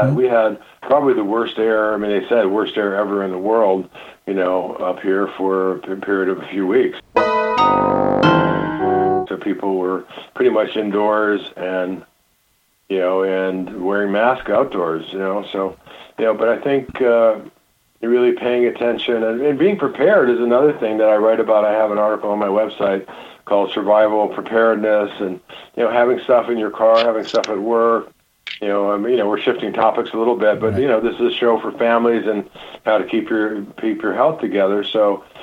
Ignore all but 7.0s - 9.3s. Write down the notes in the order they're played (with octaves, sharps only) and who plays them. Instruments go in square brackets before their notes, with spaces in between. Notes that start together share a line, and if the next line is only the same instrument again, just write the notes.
[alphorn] A3 [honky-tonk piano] B4 D#5 B5
[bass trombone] G1 [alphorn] C4 [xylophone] F#5 A#5 D#6
[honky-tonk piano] D#3 E3 [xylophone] A5 C6 F6
[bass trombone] G2 [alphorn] F#4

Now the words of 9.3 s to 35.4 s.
So people were pretty much indoors and you know and wearing masks outdoors. You know, so you know, but I think. uh really paying attention and, and being prepared is another thing that I write about. I have an article on my website called survival preparedness and you know having stuff in your car having stuff at work you know I mean, you know we're shifting topics a little bit but right. you know this is a show for families and how to keep your keep your health together so